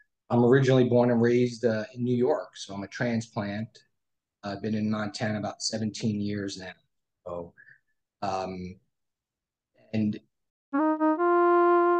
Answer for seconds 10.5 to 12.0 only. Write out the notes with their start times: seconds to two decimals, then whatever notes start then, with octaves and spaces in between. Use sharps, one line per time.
10.74 C#4
10.79 D#4
10.99 D#4
11.18 F4